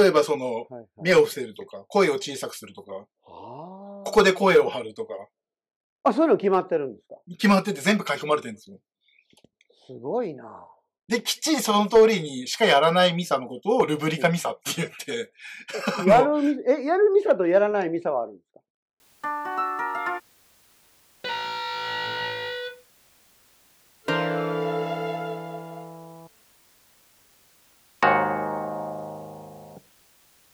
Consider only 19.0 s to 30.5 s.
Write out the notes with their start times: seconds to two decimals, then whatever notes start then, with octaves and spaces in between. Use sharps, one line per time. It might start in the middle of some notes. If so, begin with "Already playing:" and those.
19.23 D4
19.45 F#4
19.57 E6
19.79 A#4
19.95 F5
20.06 F4
21.25 B4 A#5
24.08 E3 D4 A4 A#4 C5 F5
28.02 D#2 G#2 D#3 F#4 C#5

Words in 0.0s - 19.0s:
例えばその、目を伏せるとか、声を小さくするとか、ここで声を張るとか。あ、そういうの決まってるんですか？決まってて全部書き込まれてるんですよ。すごいなで、きっちりその通りにしかやらないミサのことをルブリカミサって言って。やる、 え、やるミサとやらないミサはあるんですか？